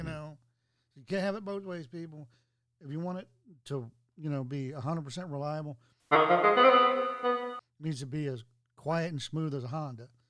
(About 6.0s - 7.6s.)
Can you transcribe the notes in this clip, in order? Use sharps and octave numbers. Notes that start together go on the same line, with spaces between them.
D3
D#3
F3
G#3
B3
C4
B3
B3